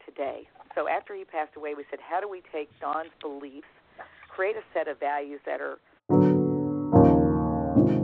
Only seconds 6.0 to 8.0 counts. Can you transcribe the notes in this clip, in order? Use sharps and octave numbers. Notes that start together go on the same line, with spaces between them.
D3 F#3 B3
D#2 C#3 F3 A#3
C3 D#3 G#3 C4 F4